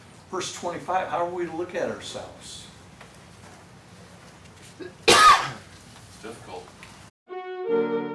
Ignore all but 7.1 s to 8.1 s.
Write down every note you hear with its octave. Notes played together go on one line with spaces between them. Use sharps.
F#4
D3 F#3 A#3 D4 A#4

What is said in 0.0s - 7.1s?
Verse 25, how are we to look at ourselves? It's difficult,